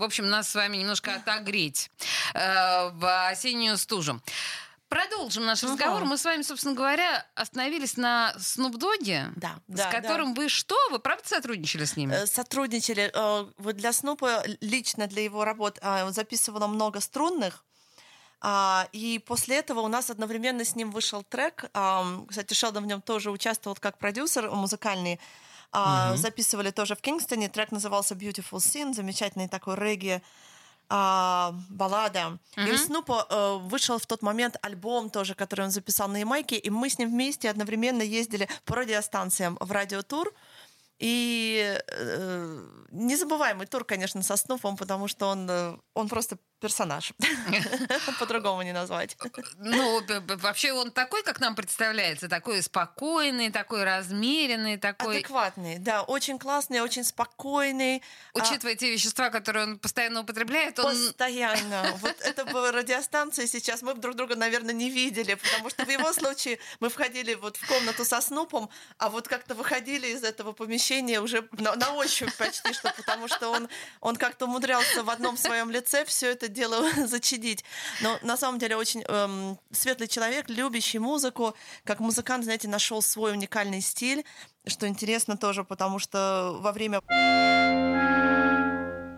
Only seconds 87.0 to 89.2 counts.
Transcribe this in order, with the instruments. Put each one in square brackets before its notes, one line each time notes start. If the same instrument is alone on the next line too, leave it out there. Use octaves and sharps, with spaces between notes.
[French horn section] F2 C4 [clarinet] F5
[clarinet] C#4